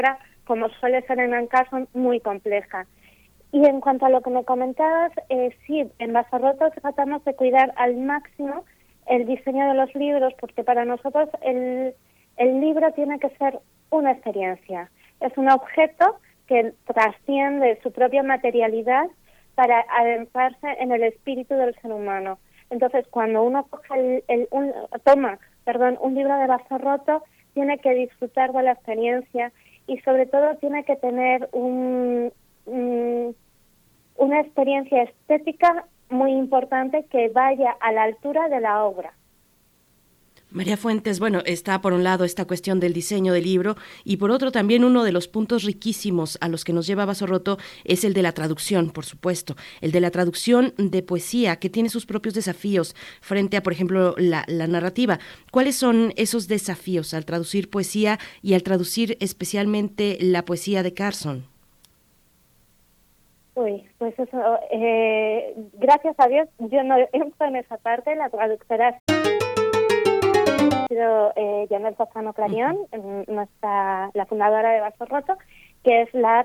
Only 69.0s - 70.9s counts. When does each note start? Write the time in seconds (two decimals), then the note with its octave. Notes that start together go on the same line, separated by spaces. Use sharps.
69.08 D#4 F4
69.24 G#4 A#4
69.40 A4 B4
69.57 A4 B4
69.73 A4 B4
69.90 G#4 A#4
70.05 G4 A4
70.22 F4 G4
70.34 F#4 G#4
70.46 C#4 D#4
70.58 C4 D4
70.71 C4 D4